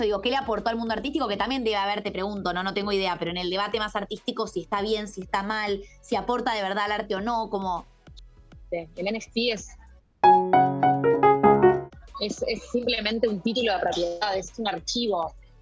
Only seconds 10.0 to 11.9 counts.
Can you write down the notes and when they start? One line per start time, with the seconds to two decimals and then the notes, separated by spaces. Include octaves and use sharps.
10.23 F#3 G#5
10.53 C#3 F#5
10.83 C#3 F#5
11.04 A#4
11.13 C#3
11.23 G#4
11.43 C#2 G#4
11.63 F#4